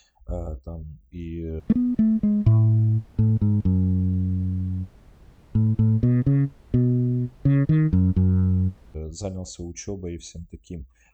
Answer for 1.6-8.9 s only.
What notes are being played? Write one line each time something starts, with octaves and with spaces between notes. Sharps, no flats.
A3
B3
A3
G#3
A2
A2
G#2
F#2
A2
A2
B2
C#3
B2
C#3
D#3
F#2
F#2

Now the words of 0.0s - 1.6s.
а, там, и